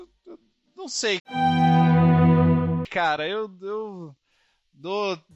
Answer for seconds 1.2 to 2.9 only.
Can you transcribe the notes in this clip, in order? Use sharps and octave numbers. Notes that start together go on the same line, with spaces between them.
F#2 E3 B3 G5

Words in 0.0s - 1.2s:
eu, eu não sei,